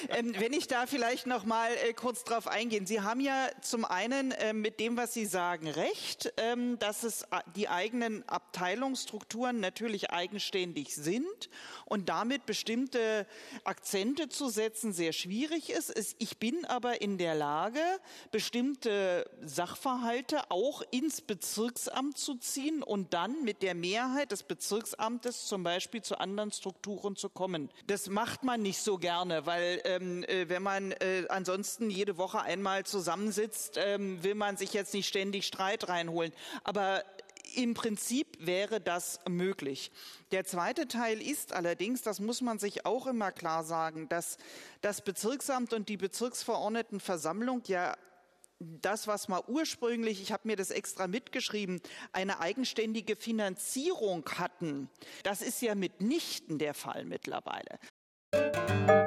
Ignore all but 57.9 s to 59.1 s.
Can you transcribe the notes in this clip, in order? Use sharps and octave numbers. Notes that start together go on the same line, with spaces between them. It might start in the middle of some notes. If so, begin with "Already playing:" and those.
A3 C#4 D4 D5
E3 F4
G#2 D3 G3
A4 D#5 G5